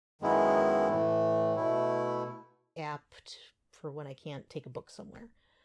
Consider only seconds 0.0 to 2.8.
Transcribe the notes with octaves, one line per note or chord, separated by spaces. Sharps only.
F#2 D#3 G#3 B3 E4
A2 E3 A3
B2 A3 E4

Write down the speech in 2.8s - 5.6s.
app t- for when I can't take a book somewhere.